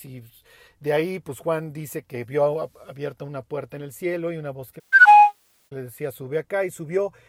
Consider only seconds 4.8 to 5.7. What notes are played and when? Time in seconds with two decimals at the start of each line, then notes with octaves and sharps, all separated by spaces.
4.93 G6
5.00 F#6
5.07 G#5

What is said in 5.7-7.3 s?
le decía sube acá y subió